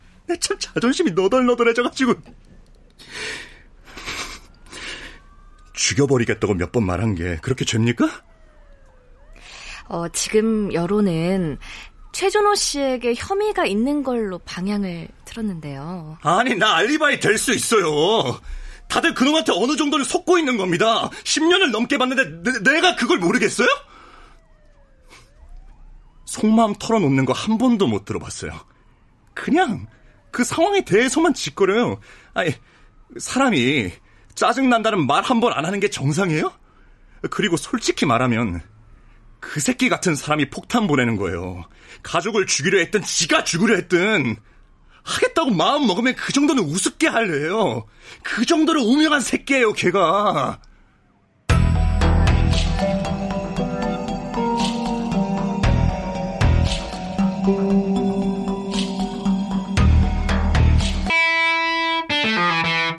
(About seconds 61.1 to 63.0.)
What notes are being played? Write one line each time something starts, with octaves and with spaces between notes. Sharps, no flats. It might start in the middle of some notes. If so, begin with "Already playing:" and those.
Already playing: E4
D4
A3
F3
E3
E3